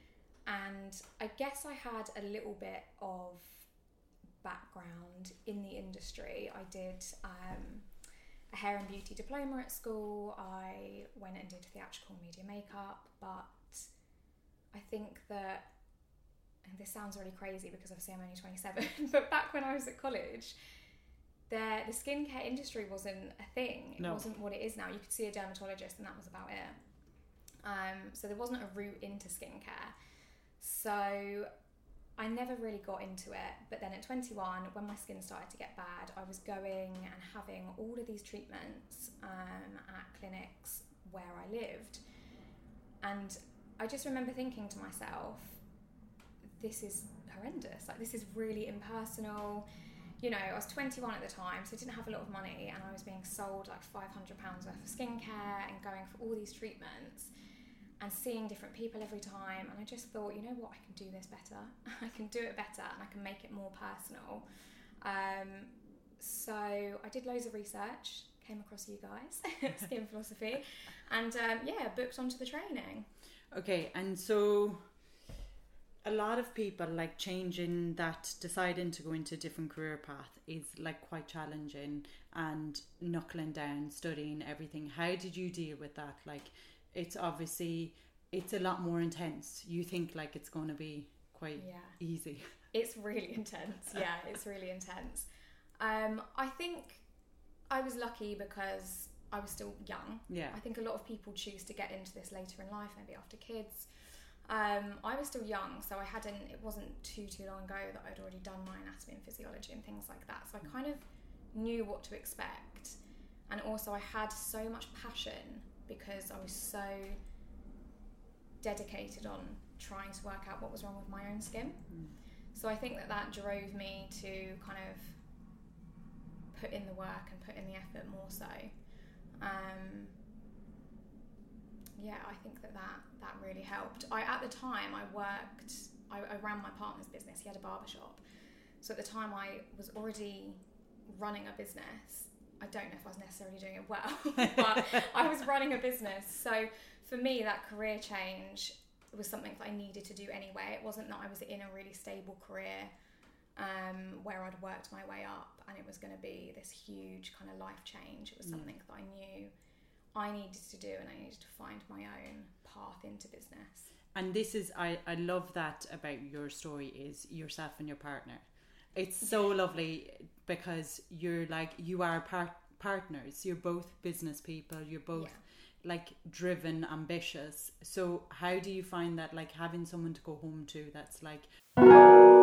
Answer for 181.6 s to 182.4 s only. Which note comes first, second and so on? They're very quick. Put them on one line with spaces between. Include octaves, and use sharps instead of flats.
B3 F#4 A#4 G#4 D5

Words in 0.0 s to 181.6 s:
And I guess I had a little bit of background in the industry. I did um, a hair and beauty diploma at school. I went and did theatrical media makeup, but I think that, and this sounds really crazy because obviously I'm only 27, but back when I was at college, there the skincare industry wasn't a thing. It No. wasn't what it is now. You could see a dermatologist, and that was about it. Um, so there wasn't a route into skincare. So I never really got into it. But then at 21, when my skin started to get bad, I was going and having all of these treatments um, at clinics where I lived. And I just remember thinking to myself, this is horrendous. Like, this is really impersonal. You know, I was 21 at the time, so I didn't have a lot of money, and I was being sold like £500 worth of skincare and going for all these treatments and seeing different people every time. And I just thought, you know what, I can do this better. I can do it better and I can make it more personal. Um, so I did loads of research, came across you guys, Skin Philosophy, and um, yeah, booked onto the training. Okay, and so a lot of people like changing that, deciding to go into a different career path is like quite challenging and knuckling down, studying everything. How did you deal with that? Like, it's obviously it's a lot more intense. You think like it's going to be quite Yeah. easy. It's really intense. Yeah, it's really intense. Um, I think I was lucky because I was still young. Yeah. I think a lot of people choose to get into this later in life, maybe after kids. Um, I was still young, so I hadn't. It wasn't too too long ago that I'd already done my anatomy and physiology and things like that. So I kind of knew what to expect, and also I had so much passion because I was so dedicated on trying to work out what was wrong with my own skin. So I think that that drove me to kind of put in the work and put in the effort more so. Um, yeah, I think that, that that really helped. I at the time I worked, I, I ran my partner's business. He had a barber shop, so at the time I was already running a business. I don't know if I was necessarily doing it well, but I was running a business. So for me, that career change was something that I needed to do anyway. It wasn't that I was in a really stable career um, where I'd worked my way up and it was going to be this huge kind of life change. It was something that I knew I needed to do and I needed to find my own path into business. And this is I, I love that about your story is yourself and your partner. It's so lovely because you're like you are part partners. You're both business people. You're both Yeah. like driven, ambitious. So how do you find that like having someone to go home to that's like